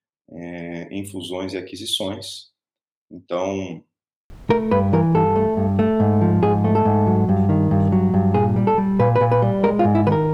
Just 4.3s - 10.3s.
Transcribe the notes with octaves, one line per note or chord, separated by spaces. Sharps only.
A3 A#4
G2 B4
E3 A#4
G2 A4
A3
G2
A3
G#2
F3
G#2 G#4
A3
A4
G#2
F#3
G2
D#3
G2
F#3
G2
A#2 G#4
G3
A4
G3
A#2 B4
B4
A#2
B4
G3
G#3 A#4
F4
G#2
E4
D#3 B4
A#4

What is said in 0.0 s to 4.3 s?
é, em fusões e aquisições, então